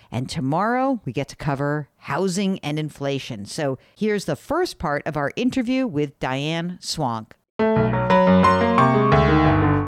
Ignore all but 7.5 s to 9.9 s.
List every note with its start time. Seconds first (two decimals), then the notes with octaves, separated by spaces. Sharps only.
7.59 A3
7.76 B1
7.93 F#3
8.10 F#3 B5
8.27 F#2
8.43 F#3 C6
8.61 A#3
8.78 C3 C#6
8.94 G#3
9.12 D2
9.28 D#3
9.45 G1
9.62 D3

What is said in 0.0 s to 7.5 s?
And tomorrow we get to cover housing and inflation. So here's the first part of our interview with Diane Swonk.